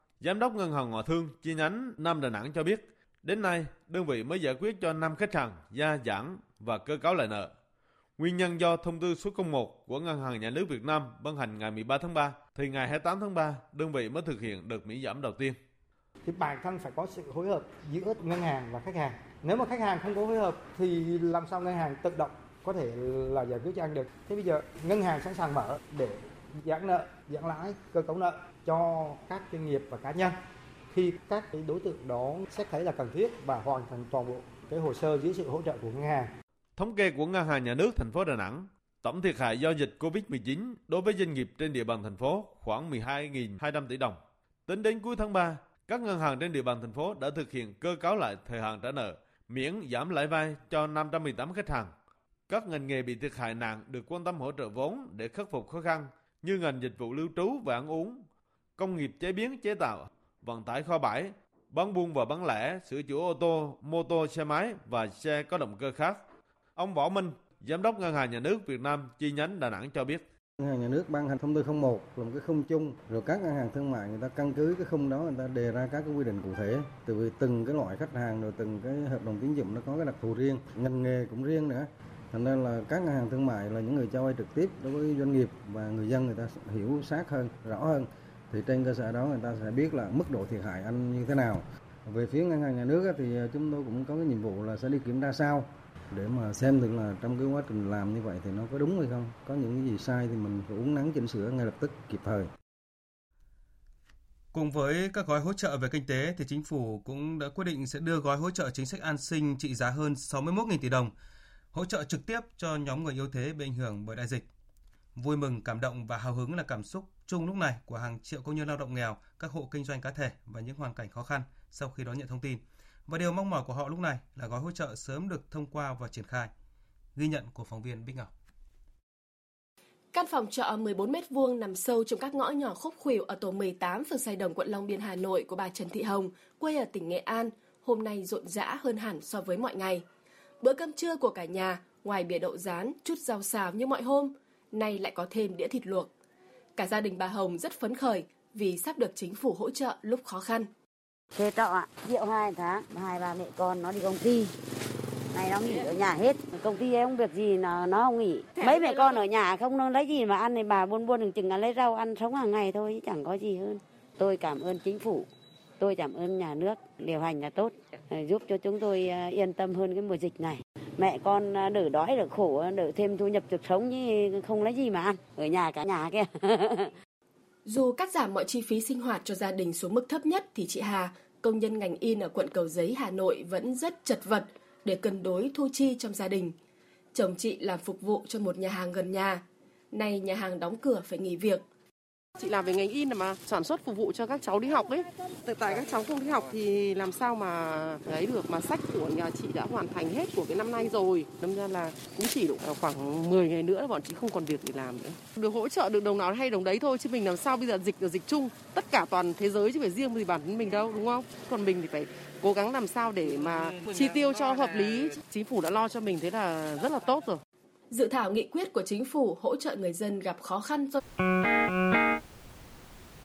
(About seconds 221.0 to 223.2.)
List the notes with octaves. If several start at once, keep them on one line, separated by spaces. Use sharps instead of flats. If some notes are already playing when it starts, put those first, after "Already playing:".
F#3
A#3 D#4 G#4
F#3
A#3 D#4 G#4